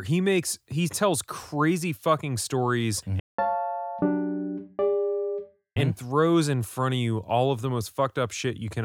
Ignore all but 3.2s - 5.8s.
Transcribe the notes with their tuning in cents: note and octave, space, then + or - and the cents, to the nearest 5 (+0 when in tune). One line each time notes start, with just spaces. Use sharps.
C#5 +0 F5 -10 A5 +0
F#3 +0 D4 +0 G4 +0
G#4 -40 D5 +0